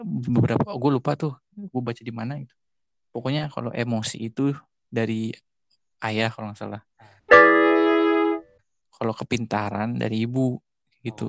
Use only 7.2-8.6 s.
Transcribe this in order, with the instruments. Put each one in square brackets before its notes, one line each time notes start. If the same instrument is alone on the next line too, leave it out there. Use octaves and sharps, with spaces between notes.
[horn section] E4 G#4 [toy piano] B4 D5 D6 [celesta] A6 B6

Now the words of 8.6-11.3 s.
kalau kepintaran dari ibu gitu.